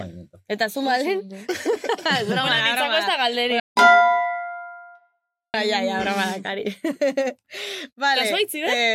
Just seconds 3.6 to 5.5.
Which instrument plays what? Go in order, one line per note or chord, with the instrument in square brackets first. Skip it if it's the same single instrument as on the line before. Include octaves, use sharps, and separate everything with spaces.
[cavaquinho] F5 B5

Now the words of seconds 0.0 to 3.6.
movimiento. Eta zu malen? Broma, nintzako ez da galderin.